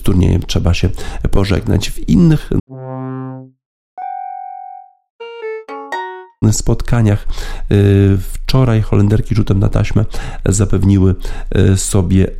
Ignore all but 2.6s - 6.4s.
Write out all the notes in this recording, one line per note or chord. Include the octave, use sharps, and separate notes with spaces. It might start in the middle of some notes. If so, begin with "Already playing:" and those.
C3
F#5 G5
A#4
A4
C#4 A4
F#4 A#5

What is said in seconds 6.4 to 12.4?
spotkaniach y, wczoraj Holenderki rzutem na taśmę zapewniły y, sobie